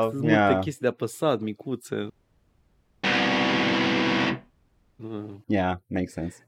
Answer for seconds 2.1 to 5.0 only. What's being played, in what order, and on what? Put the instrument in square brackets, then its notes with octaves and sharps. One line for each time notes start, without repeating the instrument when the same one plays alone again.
[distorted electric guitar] C2 B2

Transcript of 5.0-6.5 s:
Mm. yeah, makes sense.